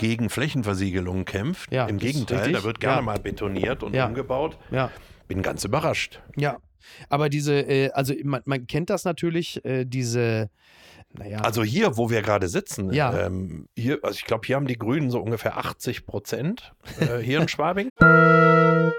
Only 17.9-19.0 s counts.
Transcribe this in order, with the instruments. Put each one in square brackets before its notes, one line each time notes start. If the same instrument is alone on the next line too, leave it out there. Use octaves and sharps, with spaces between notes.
[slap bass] E3 [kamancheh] A#4 [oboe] E5 [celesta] F6